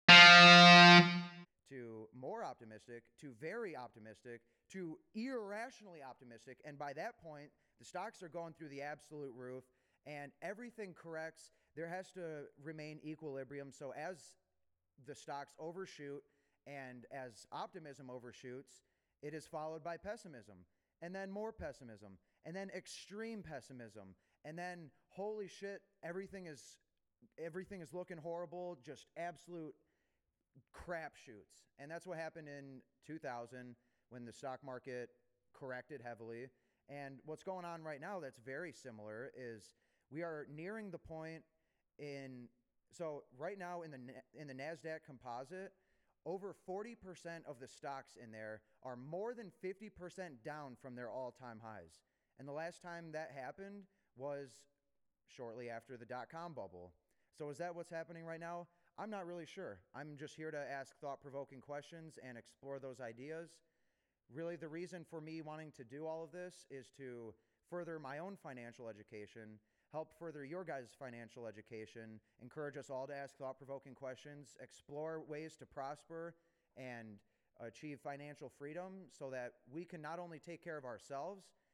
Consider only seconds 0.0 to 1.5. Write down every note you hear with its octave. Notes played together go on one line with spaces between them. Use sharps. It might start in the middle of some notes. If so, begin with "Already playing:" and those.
F3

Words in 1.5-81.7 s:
to more optimistic to very optimistic to irrationally optimistic. And by that point, the stocks are going through the absolute roof and everything corrects. There has to remain equilibrium. So as the stocks overshoot and as optimism overshoots, it is followed by pessimism and then more pessimism and then extreme pessimism and then holy shit everything is everything is looking horrible just absolute crapshoots. And that's what happened in 2000 when the stock market corrected heavily. And what's going on right now that's very similar is we are nearing the point in so right now in the in the Nasdaq Composite, over 40% of the stocks in there are more than 50% down from their all-time highs. And the last time that happened was shortly after the dot com bubble. So is that what's happening right now? I'm not really sure. I'm just here to ask thought-provoking questions and explore those ideas. Really the reason for me wanting to do all of this is to further my own financial education, help further your guys' financial education, encourage us all to ask thought provoking questions, explore ways to prosper and achieve financial freedom so that we can not only take care of ourselves